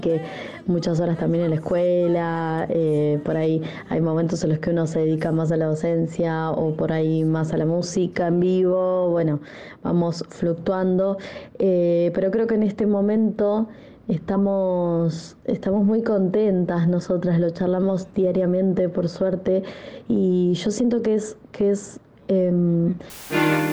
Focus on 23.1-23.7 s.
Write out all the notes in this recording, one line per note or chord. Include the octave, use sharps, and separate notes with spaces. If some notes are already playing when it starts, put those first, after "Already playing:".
D#3 G3 D4 F4